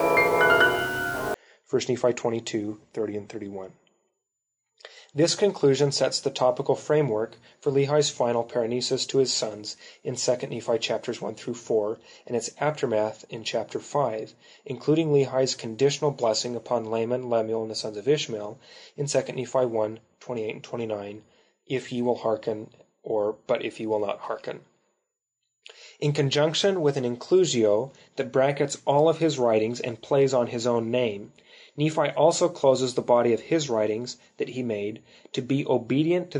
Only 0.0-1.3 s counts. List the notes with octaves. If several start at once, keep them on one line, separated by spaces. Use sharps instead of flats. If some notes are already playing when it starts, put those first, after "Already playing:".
Already playing: C#2 C#3 E3 A3 D7
C7
F#6
F6
F#6
C3 D#3 G#3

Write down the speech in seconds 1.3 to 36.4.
1 Nephi 22, 30 and 31. This conclusion sets the topical framework for Lehi's final paraenesis to his sons in 2 Nephi chapters 1 through 4 and its aftermath in chapter 5, including Lehi's conditional blessing upon Laman, Lemuel, and the sons of Ishmael in 2 Nephi 1, 28 and 29, if ye will hearken, or but if ye will not hearken. In conjunction with an inclusio that brackets all of his writings and plays on his own name, Nephi also closes the body of his writings that he made to be obedient to